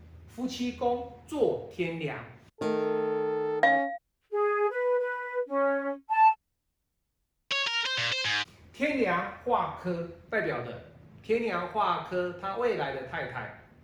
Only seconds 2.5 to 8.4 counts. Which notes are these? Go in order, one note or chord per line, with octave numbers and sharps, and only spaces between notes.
D#3 A3 A4
C#4 F5
G#4
B4
B4
C#4
A5
C#5
A#4
C5
A#2
C5
G#2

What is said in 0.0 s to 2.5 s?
夫妻宫做天梁，